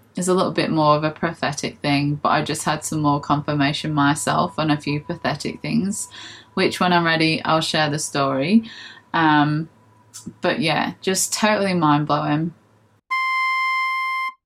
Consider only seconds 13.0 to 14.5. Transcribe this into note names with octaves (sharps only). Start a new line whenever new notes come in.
C6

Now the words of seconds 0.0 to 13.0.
is a little bit more of a prophetic thing, but I just had some more confirmation myself on a few pathetic things, which when I'm ready, I'll share the story. Um, but yeah, just totally mind blowing.